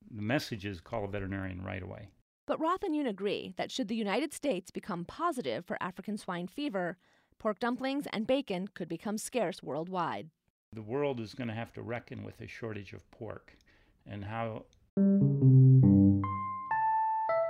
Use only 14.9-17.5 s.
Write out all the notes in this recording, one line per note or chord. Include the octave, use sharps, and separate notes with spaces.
G3
C#3
C3
G2
C6
A5
E5